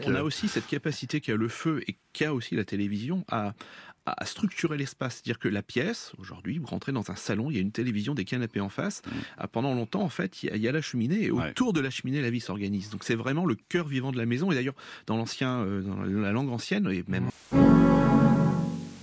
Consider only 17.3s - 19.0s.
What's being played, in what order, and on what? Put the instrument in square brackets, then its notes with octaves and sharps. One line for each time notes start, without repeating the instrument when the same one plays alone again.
[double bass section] F#1 E3 A3 C#4